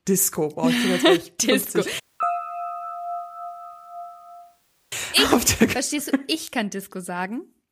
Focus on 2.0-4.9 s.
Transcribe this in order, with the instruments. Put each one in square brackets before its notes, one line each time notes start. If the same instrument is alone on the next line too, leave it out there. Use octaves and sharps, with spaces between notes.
[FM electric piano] F5 D#6 E6